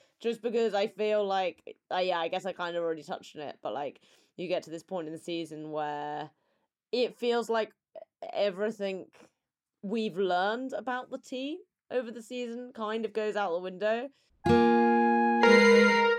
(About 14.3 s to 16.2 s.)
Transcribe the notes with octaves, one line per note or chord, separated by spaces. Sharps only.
A#3 F4 G#5
G#3 A#4 B4 C7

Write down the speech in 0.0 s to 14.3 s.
just because i feel like uh, yeah i guess i kind of already touched on it but like you get to this point in the season where it feels like everything we've learned about the team over the season kind of goes out the window